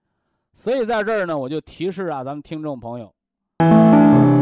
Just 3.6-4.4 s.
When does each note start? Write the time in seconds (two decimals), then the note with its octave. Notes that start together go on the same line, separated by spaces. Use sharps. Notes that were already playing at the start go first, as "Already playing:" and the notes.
Already playing: E3
3.71 A3
3.93 D4
4.13 C3